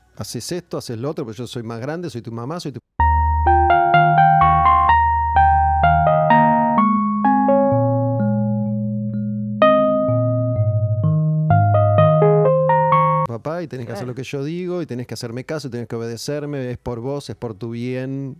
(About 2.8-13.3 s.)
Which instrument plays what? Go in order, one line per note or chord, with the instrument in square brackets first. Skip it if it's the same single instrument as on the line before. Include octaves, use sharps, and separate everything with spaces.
[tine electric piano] D#2 [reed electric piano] A#5
[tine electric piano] F4 [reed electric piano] G5
[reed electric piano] F5
[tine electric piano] D#3 [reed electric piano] F5
[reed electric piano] G5
[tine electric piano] D#2 [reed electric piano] C#6
[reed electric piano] C6
[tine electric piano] D#2 [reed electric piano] A#5
[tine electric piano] D#2 [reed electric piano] G5
[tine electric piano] D#3 [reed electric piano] F5
[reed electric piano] D#5
[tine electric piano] A#3 [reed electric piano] A#5
[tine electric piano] G#3 [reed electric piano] C#6
[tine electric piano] C4 [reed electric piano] G#5
[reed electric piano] C#5
[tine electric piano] A#2
G#3
A#2
G#3
[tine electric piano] C4 [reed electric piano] D#5
[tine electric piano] A#2
G#2
D#3
[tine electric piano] G#2 [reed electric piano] F5
[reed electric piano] D#5
[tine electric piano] D#3 [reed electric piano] D#5
[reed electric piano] G#4
[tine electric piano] D#3 [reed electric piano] C5
[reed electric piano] A#5
[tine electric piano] D#3 [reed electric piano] C#6